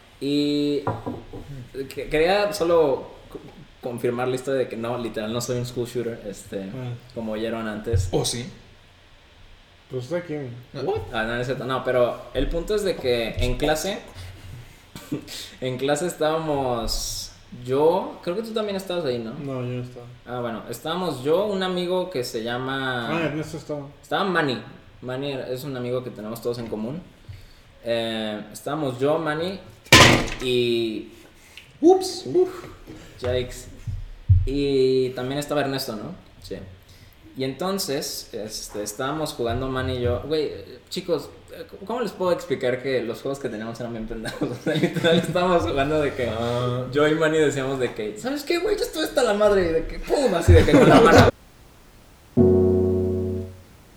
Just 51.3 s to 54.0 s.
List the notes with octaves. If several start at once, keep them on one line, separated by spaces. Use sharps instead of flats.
F#2 F#3 A3 B3 F#4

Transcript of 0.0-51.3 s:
y que- quería solo confirmar la historia de que no, literal, no soy un school shooter, este, Ah, como oyeron antes. ¿O sí? pues está aquí. Ah, no, no es cierto, no, pero el punto es de que en clase, en clase estábamos yo, creo que tú también estabas ahí, ¿no? No, yo no estaba. Ah, bueno, estábamos yo, un amigo que se Ah, llama... Ernesto estaba. Estaba Manny. Manny es un amigo que tenemos todos en común. Eh, estábamos yo, Manny y... Ups. Uf. Yikes. Y también estaba Ernesto, ¿no? Sí. Y entonces, este, estábamos jugando Manny y yo. Güey, chicos, ¿cómo les puedo explicar que los juegos que teníamos eran bien pendejos? O sea, literal, estábamos jugando de que... Ah, Yo y Manny decíamos de que, ¿sabes qué, güey? Yo estoy hasta la madre, y de que, pum, así de que con la mano,